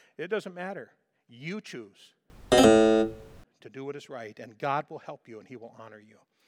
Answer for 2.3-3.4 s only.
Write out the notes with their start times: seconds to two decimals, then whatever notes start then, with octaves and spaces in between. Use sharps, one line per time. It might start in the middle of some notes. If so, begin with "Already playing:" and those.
2.52 B2
2.58 C4
2.64 A2